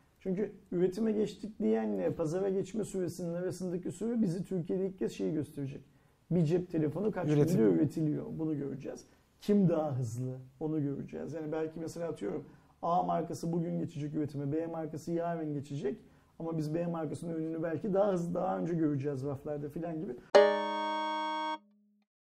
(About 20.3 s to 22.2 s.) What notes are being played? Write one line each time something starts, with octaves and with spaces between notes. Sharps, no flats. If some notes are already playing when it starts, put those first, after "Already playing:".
G#3 D#4 D5 C#6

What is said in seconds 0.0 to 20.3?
Çünkü üretime geçtik diyenle pazara geçme süresinin arasındaki süre bizi Türkiye'de ilk kez şeyi gösterecek. Bir cep telefonu kaç Üretim. günde üretiliyor? Bunu göreceğiz. Kim daha hızlı? Onu göreceğiz. Yani belki mesela atıyorum A markası bugün geçecek üretime, B markası yarın geçecek. Ama biz B markasının ürününü belki daha hızlı, daha önce göreceğiz raflarda falan gibi.